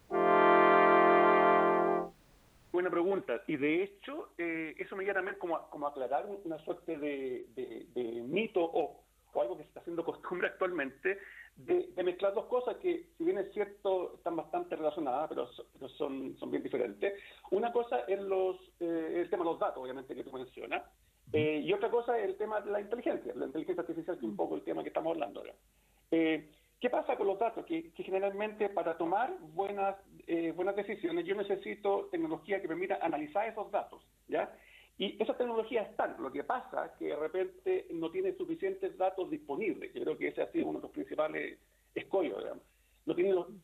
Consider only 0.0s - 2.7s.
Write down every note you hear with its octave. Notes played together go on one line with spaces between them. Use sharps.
F3 A3 D#4 F4 G4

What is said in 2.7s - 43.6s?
buena pregunta. Y de hecho, eh, eso me lleva también como, como aclarar una suerte de, mito o, algo que se está haciendo costumbre actualmente, de, mezclar dos cosas que, si bien es cierto, están bastante relacionadas, pero, son, son bien diferentes. Una cosa es los, eh, el tema de los datos, obviamente, que tú mencionas, eh, y otra cosa es el tema de la inteligencia, la inteligencia artificial, que es un poco el tema que estamos hablando ahora. Eh, ¿Qué pasa con los datos? Que, generalmente para tomar buenas, eh, buenas decisiones yo necesito tecnología que permita analizar esos datos, ¿ya? Y esas tecnologías están. Lo que pasa es que de repente no tiene suficientes datos disponibles. Yo creo que ese ha sido uno de los principales escollos, digamos. No tiene los